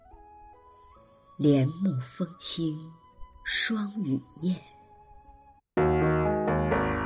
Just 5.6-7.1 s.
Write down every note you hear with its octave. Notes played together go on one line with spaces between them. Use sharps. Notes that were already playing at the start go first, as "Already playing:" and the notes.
D#2 F#4
D#3
G#3
D#2
G#1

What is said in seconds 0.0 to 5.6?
帘幕风轻，霜雨雁。